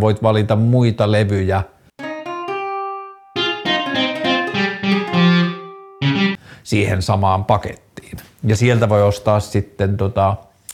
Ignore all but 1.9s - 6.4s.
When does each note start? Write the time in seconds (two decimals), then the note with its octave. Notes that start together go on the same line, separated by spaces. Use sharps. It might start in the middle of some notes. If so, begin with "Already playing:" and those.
1.99 C#4
2.03 D#4
2.26 F4
2.48 G4
3.36 F4 G#4
3.66 D#4 F4
3.86 C#4
3.95 C4 D#4
4.15 D#4
4.24 C4 F4
4.47 G#4
4.54 G3
4.83 G3
4.92 G#4
5.07 F4
5.13 F3 G4
6.02 C#3
6.15 G3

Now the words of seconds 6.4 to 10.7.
siihen samaan pakettiin. Ja sieltä voi ostaa sitten tota,